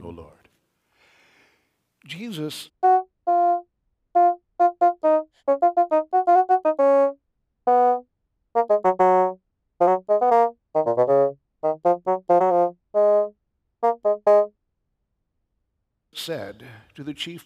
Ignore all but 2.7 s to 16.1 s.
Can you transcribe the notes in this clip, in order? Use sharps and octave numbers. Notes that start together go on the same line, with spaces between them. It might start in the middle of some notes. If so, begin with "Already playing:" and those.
F#4
F4
F4
F4
F4
D#4
C#4
F4
F4
D#4
F#4
F4
F#4
F#4
D#4
C#4
B3
A#3
G#3
F#3
F#3
F3
F#3
G#3
B3
A#3
D#3
A#2
B2
C#3
D#3
F3
F#3
F3
F#3
F3
G#3
A#3
G#3
G#3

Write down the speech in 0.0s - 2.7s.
O Lord. Jesus